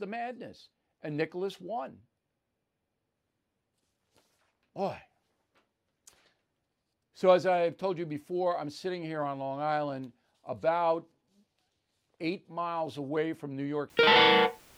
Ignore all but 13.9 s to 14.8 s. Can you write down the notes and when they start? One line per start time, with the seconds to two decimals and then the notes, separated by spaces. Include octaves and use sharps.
13.99 A#4
14.03 D#5
14.07 A5
14.11 B4
14.16 F#5